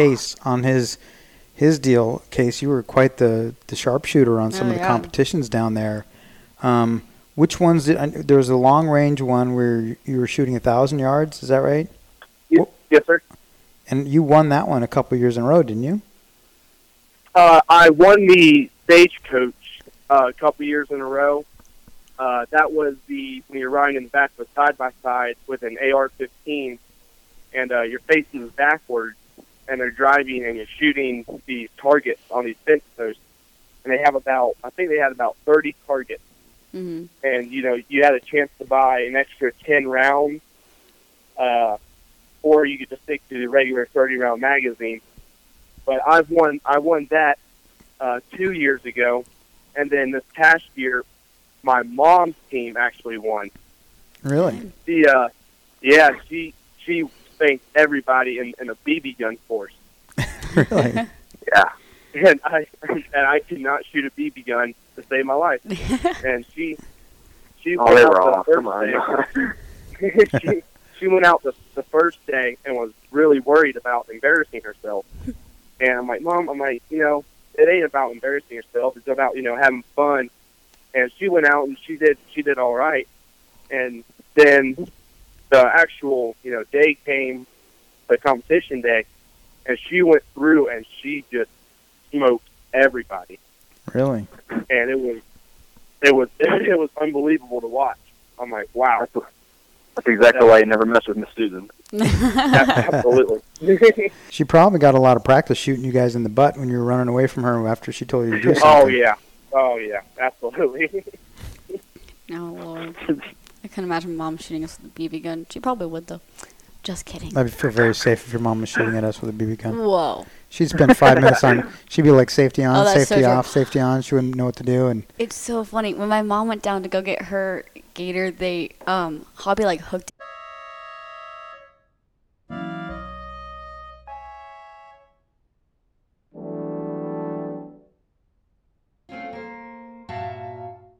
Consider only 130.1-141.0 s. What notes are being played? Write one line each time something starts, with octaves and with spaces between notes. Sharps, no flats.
C#5 D#5 E5
E3 F#3 A#3 C#4 E4 D5 F5
B1 C#5 D#5
C#5 E5 G#5
E3 F#3 G3 A3 B3 D4
A3 C4 C#4 F4
A#3 C5
G2 A#2 F#4 E5 F5 A5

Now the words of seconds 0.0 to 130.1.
Case on his his deal. Case, you were quite the the sharpshooter on some Oh, of the yeah. competitions down there. Um, which ones did I, there was a long range one where you were shooting a thousand yards? Is that right? Yes, yes sir. And you won that one a couple years in a row, didn't you? Uh, I won the stagecoach uh, a couple years in a row. Uh, that was the when you're riding in the back of a side by side with an AR-15, and uh, you're facing backwards, and they're driving and you're shooting these targets on these fence posts, and they have about I think they had about 30 targets, hmm and you know you had a chance to buy an extra 10 rounds, uh, or you could just stick to the regular 30 round magazine. But I've won I won that uh, two years ago, and then this past year, my mom's team actually won. Really? She, uh, yeah, she she spanked everybody in, in a BB gun force, really? Yeah, and I and I could not shoot a BB gun to save my life. And she she oh, went out were the off. first Come on. day. she she went out the the first day and was really worried about embarrassing herself. And I'm like, Mom, I'm like, you know, it ain't about embarrassing yourself. It's about you know having fun. And she went out and she did she did all right. And then the actual you know day came, the competition day, and she went through and she just smoked everybody. Really? And it was it was it was unbelievable to watch. I'm like, wow, That's exactly why you never mess with Miss Susan. absolutely. She probably got a lot of practice shooting you guys in the butt when you were running away from her after she told you to do oh, something. oh yeah, oh yeah, absolutely. Oh lord. I can't imagine mom shooting us with a BB gun. She probably would though. Just kidding. I'd feel very safe if your mom was shooting at us with a BB gun. Whoa. She'd spend five minutes on. She'd be like safety on, Oh, that's so safety true. off, safety on. She wouldn't know what to do, and It's so funny. When my mom went down to go get her gator, they um Hoppy like hooked